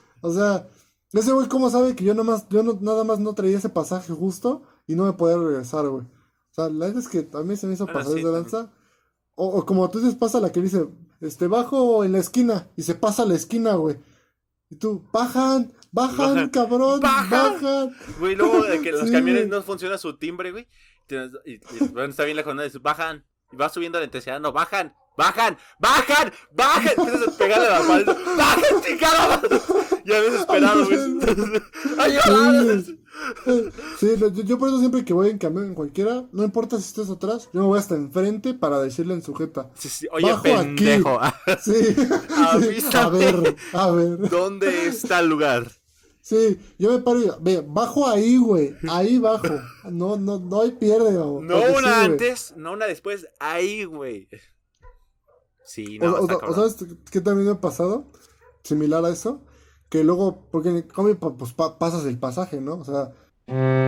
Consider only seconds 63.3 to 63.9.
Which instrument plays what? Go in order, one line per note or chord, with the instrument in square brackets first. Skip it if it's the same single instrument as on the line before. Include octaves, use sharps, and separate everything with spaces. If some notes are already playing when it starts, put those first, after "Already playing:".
[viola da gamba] C3